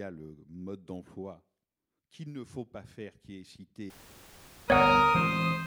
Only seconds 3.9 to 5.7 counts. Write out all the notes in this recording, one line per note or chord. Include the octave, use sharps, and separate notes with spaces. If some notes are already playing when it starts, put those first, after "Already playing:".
G1 D2 B3 A#4 C#5 D5 F#5 D#6
E3 G#3 C4 C5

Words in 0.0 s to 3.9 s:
y a le mode d'emploi qu'il ne faut pas faire, qui est cité